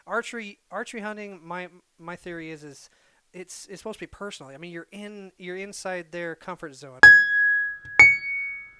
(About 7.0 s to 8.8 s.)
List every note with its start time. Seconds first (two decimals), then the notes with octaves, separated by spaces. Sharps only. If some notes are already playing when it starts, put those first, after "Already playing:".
7.03 G#6
7.99 C#7